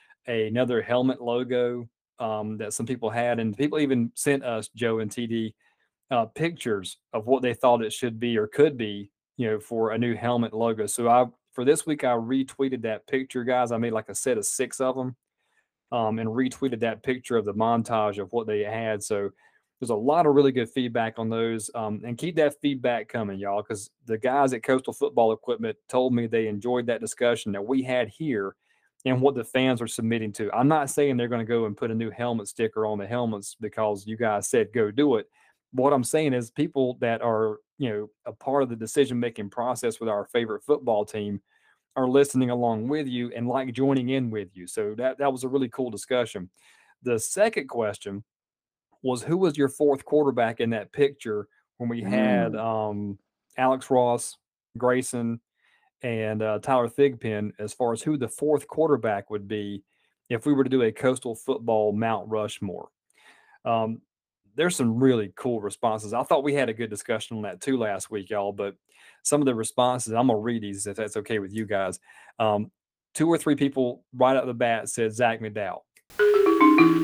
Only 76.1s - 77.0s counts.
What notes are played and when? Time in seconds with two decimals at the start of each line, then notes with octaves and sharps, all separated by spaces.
76.19 G#4
76.34 G4
76.46 E4
76.60 C#4 D#4
76.78 E3 E4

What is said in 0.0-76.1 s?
another helmet logo um, that some people had. And people even sent us, Joe and TD, uh, pictures of what they thought it should be or could be, you know, for a new helmet logo. So I, for this week, I retweeted that picture, guys. I made like a set of six of them um, and retweeted that picture of the montage of what they had. So there's a lot of really good feedback on those. Um, and keep that feedback coming, y'all, because the guys at Coastal Football Equipment told me they enjoyed that discussion that we had here and what the fans are submitting to. I'm not saying they're going to go and put a new helmet sticker on the helmets because you guys said go do it. What I'm saying is people that are, you know, a part of the decision making process with our favorite football team are listening along with you and like joining in with you. So that that was a really cool discussion. The second question was who was your fourth quarterback in that picture when we had um, Alex Ross, Grayson, and uh, Tyler Thigpen as far as who the fourth quarterback would be if we were to do a coastal football Mount Rushmore. Um, there's some really cool responses. I thought we had a good discussion on that too last week, y'all. But some of the responses, I'm gonna read these if that's okay with you guys. Um, two or three people right out the bat said Zach McDowell,